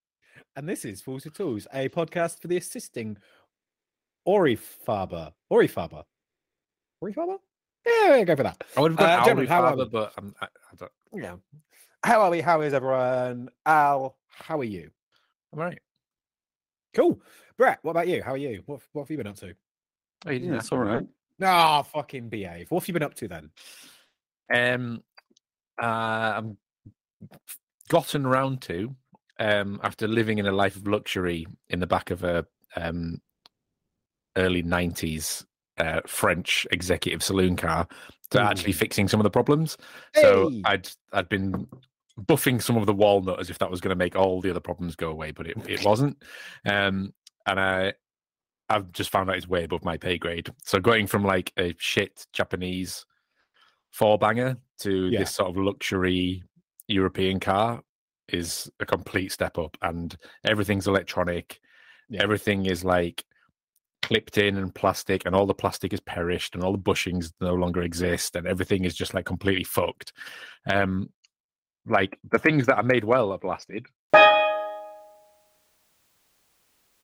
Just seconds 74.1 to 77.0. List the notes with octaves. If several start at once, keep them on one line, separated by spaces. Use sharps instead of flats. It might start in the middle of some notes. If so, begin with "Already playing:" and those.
D#5 G#5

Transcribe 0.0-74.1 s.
And this is Fools with Tools, a podcast for the assisting Orifaber. Orifaber. Orifaber? Yeah, go for that. I would have gone Uh, gentlemen, how are we? but I'm, I, I don't, Yeah. How are we? How is everyone? Al, how are you? I'm all right. Cool. Brett, what about you? How are you? What, what have you been up to? Oh, you didn't Yeah, ask it's all me. right. Ah, fucking behave. What have you been up to then? Um, uh, I'm gotten round to um, after living in a life of luxury in the back of a um, early '90s uh, French executive saloon car to Ooh. actually fixing some of the problems. So I'd I'd been buffing some of the walnut as if that was going to make all the other problems go away, but it, it wasn't. Um, and I I've just found out it's way above my pay grade. So going from like a shit Japanese four banger to Yeah. this sort of luxury European car is a complete step up, and everything's electronic. Yeah. Everything is like clipped in and plastic, and all the plastic is perished, and all the bushings no longer exist, and everything is just like completely fucked. Um, like the things that are made well are blasted.